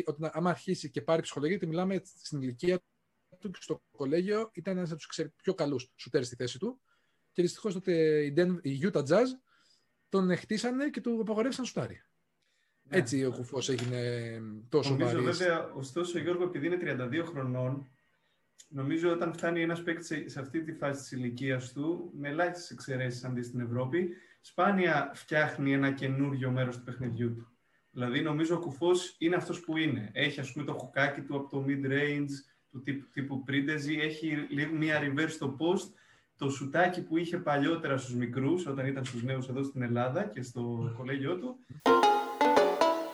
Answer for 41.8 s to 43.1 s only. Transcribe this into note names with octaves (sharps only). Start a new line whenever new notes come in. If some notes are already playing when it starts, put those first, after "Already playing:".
C4 F4 A#4
G#4
B3 D4
F#3 G#4 D5
E4